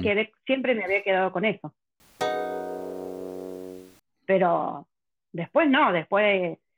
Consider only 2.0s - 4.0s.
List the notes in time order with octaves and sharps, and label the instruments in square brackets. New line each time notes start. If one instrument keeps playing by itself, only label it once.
[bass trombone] F#2 [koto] D#4 [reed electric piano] G#4 B4 [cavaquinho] F#5